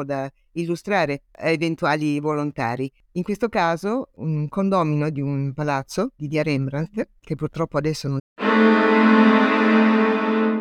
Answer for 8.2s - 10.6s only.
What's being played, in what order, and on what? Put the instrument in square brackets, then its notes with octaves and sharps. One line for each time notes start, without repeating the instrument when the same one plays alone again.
[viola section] G#3 A3 C4 D4 D#4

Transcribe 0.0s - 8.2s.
da illustrare a eventuali volontari. In questo caso, un condomino di un palazzo di via Rembrandt, che purtroppo adesso non